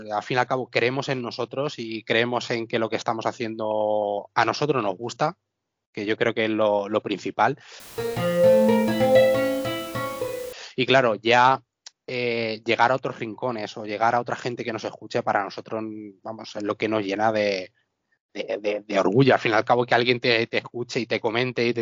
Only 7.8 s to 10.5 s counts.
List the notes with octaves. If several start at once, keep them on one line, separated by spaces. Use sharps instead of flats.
A#3
F3
A3
A#4
E4
C4
E5
C#4
E4
C#4
B4